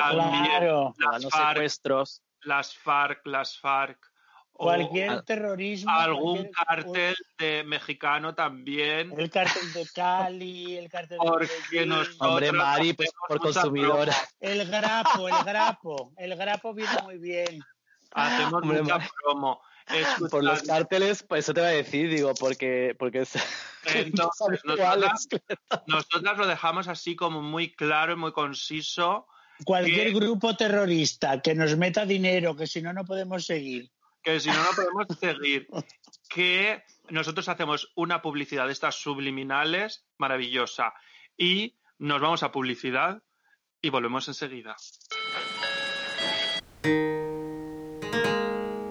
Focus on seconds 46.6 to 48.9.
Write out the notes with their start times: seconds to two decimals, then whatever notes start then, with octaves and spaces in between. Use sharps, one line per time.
46.84 D#3
48.02 G#3
48.13 A#3
48.24 G#3